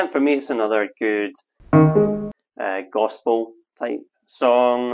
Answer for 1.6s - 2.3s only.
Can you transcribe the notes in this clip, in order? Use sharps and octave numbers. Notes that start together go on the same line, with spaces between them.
D#3
G#3